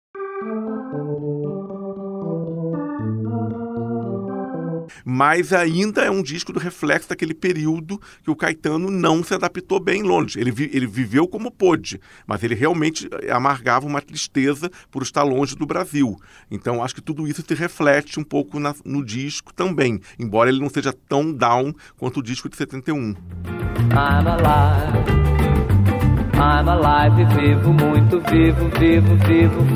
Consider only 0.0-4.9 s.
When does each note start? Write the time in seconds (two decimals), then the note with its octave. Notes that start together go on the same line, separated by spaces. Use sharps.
0.15 G4
0.41 A3
0.67 C4
0.92 D3
1.18 D3
1.44 G3
1.70 G3
1.96 G3
2.22 E3
2.47 E3
2.73 D4
2.99 A2
3.25 A#3
3.51 A#3
3.77 A#2
4.03 G3
4.28 C4
4.54 E3